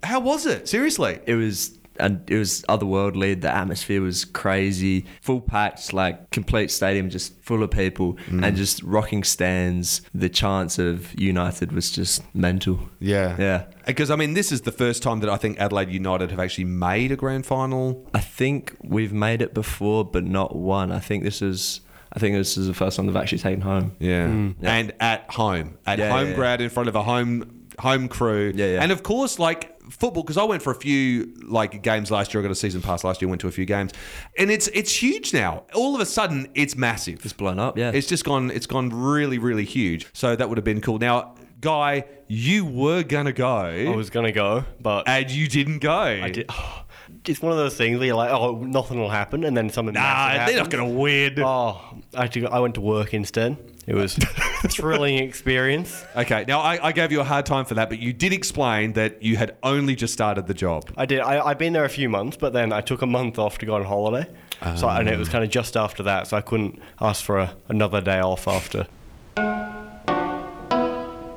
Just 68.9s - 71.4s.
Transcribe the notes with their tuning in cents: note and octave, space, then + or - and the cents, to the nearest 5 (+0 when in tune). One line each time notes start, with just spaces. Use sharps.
G#3 +35 F#5 -40
F3 +5 D4 +0 F#4 -5
B3 +0 E4 +5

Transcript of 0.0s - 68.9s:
How was it? Seriously? it was and it was otherworldly. The atmosphere was crazy, full packed, like complete stadium, just full of people, Mm. and just rocking stands. The chance of United was just mental. Yeah. Yeah. Because, I mean, this is the first time that I think Adelaide United have actually made a grand final. I think we've made it before, but not one. I think this is. I think this is the first one they've actually taken home. Yeah. And at home. At Yeah, home yeah, grad in front of a home home crew. Yeah, yeah. And of course, like football, because I went for a few like games last year. I got a season pass last year, went to a few games. And it's it's huge now. All of a sudden it's massive. It's blown up. Yeah. It's just gone it's gone really, really huge. So that would have been cool. Now, Guy, you were gonna go I was gonna go, but and you didn't go. I did. It's one of those things where you're like, oh, nothing will happen, and then something. Nah, they're not gonna win. Oh, I, had to go, I went to work instead. It was a thrilling experience. Okay, now I, I gave you a hard time for that, but you did explain that you had only just started the job. I did. I, I've been there a few months, but then I took a month off to go on holiday. So and it was ah. kind of just after that, so I couldn't ask for a, another day off after